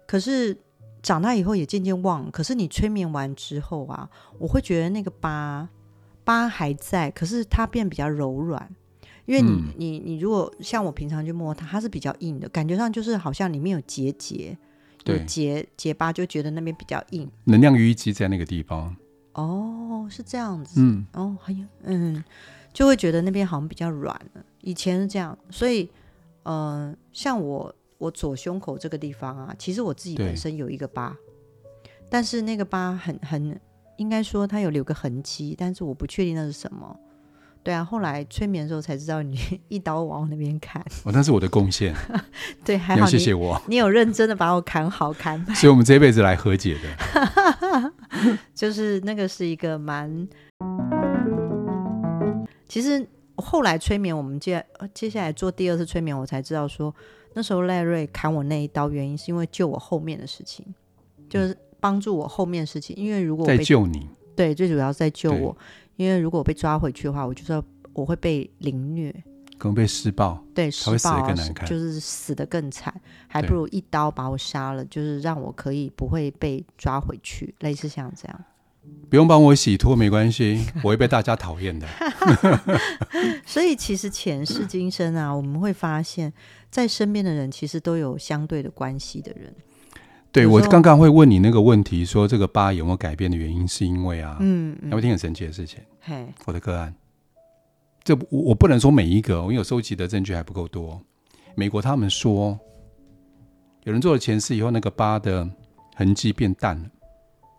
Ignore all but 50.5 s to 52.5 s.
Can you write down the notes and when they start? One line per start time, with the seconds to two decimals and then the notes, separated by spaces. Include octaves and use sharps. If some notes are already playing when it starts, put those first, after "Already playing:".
50.61 F#3
50.79 B2
50.92 F#3 D#4
51.03 C#4
51.14 A2 B3
51.26 A3
51.32 E3
51.38 A3
51.50 B2 G#3
51.67 F#3
51.86 A2
52.03 E3
52.21 A2 G#3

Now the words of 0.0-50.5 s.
可是。长大以后也渐渐忘，可是你催眠完之后啊，我会觉得那个疤疤还在，可是它变比较柔软。因为你、嗯、你你如果像我平常去摸它，它是比较硬的，感觉上就是好像里面有结节，有结结疤，就觉得那边比较硬。能量淤积在那个地方。哦，是这样子。嗯，哦，还有嗯，就会觉得那边好像比较软了。以前是这样，所以嗯、呃，像我。我左胸口这个地方啊，其实我自己本身有一个疤，但是那个疤很很，应该说它有留个痕迹，但是我不确定那是什么。对啊，后来催眠的时候才知道，你 一刀往我那边砍， 哦，那是我的贡献。对，还好，谢谢我，你有认真的把我砍好砍满，所以我们这一辈子来和解的。就是那个是一个蛮，